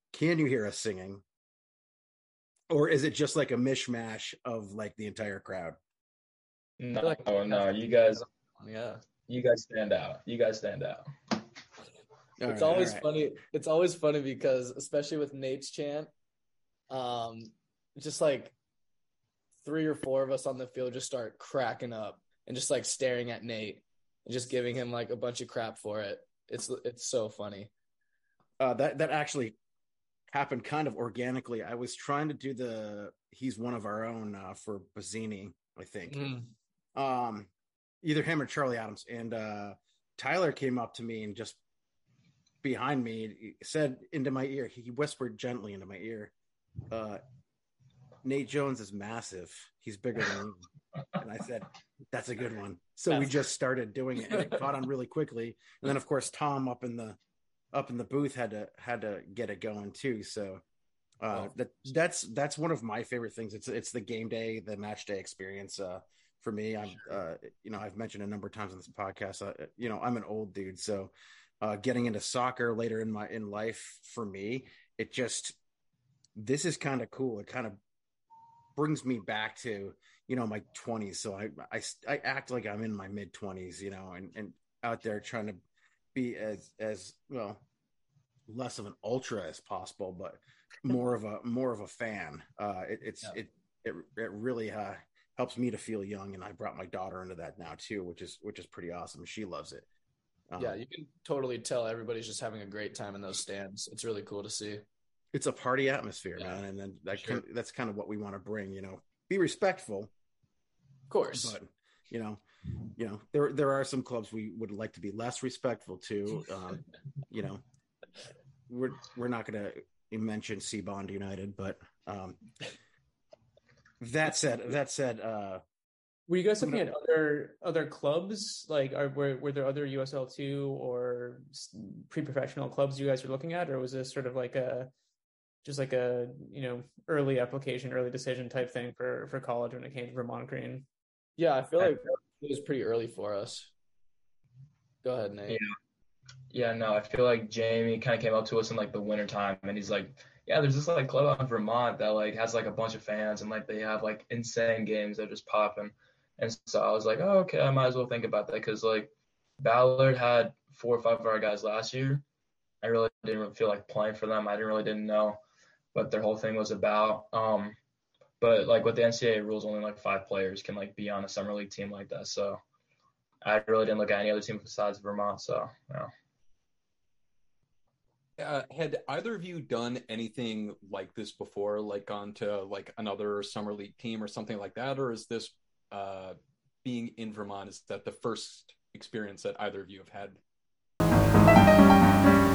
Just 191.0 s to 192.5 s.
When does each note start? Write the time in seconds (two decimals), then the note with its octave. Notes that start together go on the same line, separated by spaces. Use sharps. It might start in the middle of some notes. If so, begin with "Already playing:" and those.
Already playing: G#1 G#2 E3 G#3
191.12 G#1
191.34 G#2 E3 G#3
191.47 E5
191.56 G2 G5
191.67 D#5
191.78 G3 C#4
191.90 G5
192.01 G2
192.24 G3 C#4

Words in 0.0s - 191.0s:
Can you hear us singing? Or is it just like a mishmash of like the entire crowd? No, no, you guys, yeah, you guys stand out. You guys stand out. All it's right, always right. funny. It's always funny because, especially with Nate's chant, um, just like three or four of us on the field just start cracking up and just like staring at Nate and just giving him like a bunch of crap for it. It's it's so funny. Uh, that that actually happened kind of organically. I was trying to do the he's one of our own uh, for Bazzini, I think. Mm. Um, either him or Charlie Adams, and uh, Tyler came up to me and just behind me said into my ear. He whispered gently into my ear, uh, Nate Jones is massive. He's bigger than me. and I said, that's a good one. So that's we just started doing it and it caught on really quickly. And then of course Tom up in the up in the booth had to had to get it going too. So uh, that that's that's one of my favorite things. It's it's the game day, the match day experience uh, for me. I'm, uh, you know, I've mentioned a number of times on this podcast. Uh, you know, I'm an old dude, so uh, getting into soccer later in my in life for me, it just this is kind of cool. It kind of brings me back to you know my 20s. So I I, I act like I'm in my mid 20s, you know, and and out there trying to be as as well less of an ultra as possible, but more of a more of a fan. Uh, it, it's yeah. it it it really uh, helps me to feel young, and I brought my daughter into that now too, which is which is pretty awesome. She loves it. Um, yeah, you can totally tell everybody's just having a great time in those stands. It's really cool to see. It's a party atmosphere, yeah, man, and then that sure. of, that's kind of what we want to bring. You know, be respectful, of course, but you know, you know, there there are some clubs we would like to be less respectful to. Um, you know, we're we're not going to mention C Bond United, but um, that said, that said, uh, were you guys looking at other other clubs? Like, are were were there other USL two or pre professional clubs you guys were looking at, or was this sort of like a just like a you know early application, early decision type thing for for college when it came to Vermont Green? Yeah, I feel like it was pretty early for us. Go ahead, Nate. Yeah. Yeah, no, I feel like Jamie kind of came up to us in like the wintertime and he's like, yeah, there's this like club out in Vermont that like has like a bunch of fans and like they have like insane games that are just popping. And so I was like, oh, okay, I might as well think about that because like Ballard had four or five of our guys last year. I really didn't feel like playing for them. I didn't really didn't know what their whole thing was about. Um, but like with the NCAA rules, only like five players can like be on a summer league team like that. So I really didn't look at any other team besides Vermont. So yeah. Uh, had either of you done anything like this before, like gone to like another summer league team or something like that, or is this uh, being in Vermont? Is that the first experience that either of you have had?